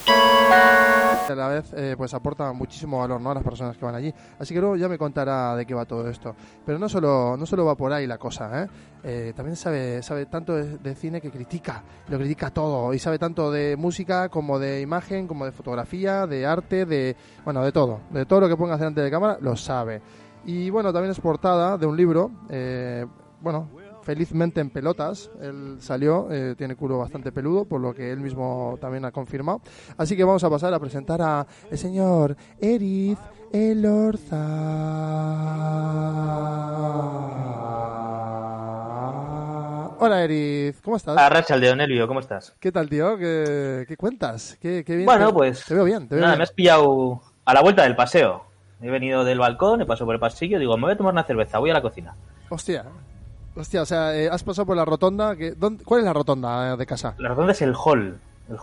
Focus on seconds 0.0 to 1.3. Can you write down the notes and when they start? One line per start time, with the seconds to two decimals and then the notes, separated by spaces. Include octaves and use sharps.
0.08 A3 A#3 C#5 B5
0.51 F#5 F#6 A#6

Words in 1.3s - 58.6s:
a la vez eh, pues aporta muchísimo valor ¿no? a las personas que van allí. Así que luego ya me contará de qué va todo esto. Pero no solo, no solo va por ahí la cosa, ¿eh? Eh, también sabe, sabe tanto de, cine que critica, lo critica todo y sabe tanto de música como de imagen, como de fotografía, de arte, de bueno, de todo, de todo lo que pongas delante de cámara lo sabe. Y bueno, también es portada de un libro, eh, bueno, felizmente en pelotas. Él salió, eh, tiene culo bastante peludo, por lo que él mismo también ha confirmado. Así que vamos a pasar a presentar a el señor Eriz Elorza. Hola Eriz, ¿cómo estás? Arracha de Onelio, ¿cómo estás? ¿Qué tal, tío? ¿Qué, qué cuentas? ¿Qué, qué bien Bueno, te- pues. Te veo bien, te veo Nada, bien. me has pillado a la vuelta del paseo. He venido del balcón, he pasado por el pasillo, digo, me voy a tomar una cerveza, voy a la cocina. Hostia. Hostia, o sea, eh, has pasado por la rotonda. Que, ¿dónde- ¿Cuál es la rotonda eh, de casa? La rotonda es el hall, el